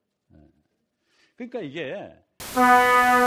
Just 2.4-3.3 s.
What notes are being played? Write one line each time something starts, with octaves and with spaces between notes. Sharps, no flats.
B3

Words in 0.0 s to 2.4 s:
예. 그러니까 이게